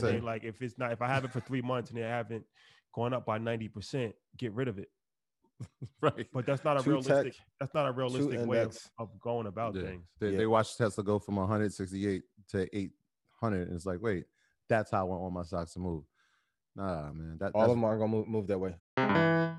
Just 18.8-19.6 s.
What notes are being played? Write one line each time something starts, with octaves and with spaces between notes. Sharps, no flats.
C3
G#3
G2
E3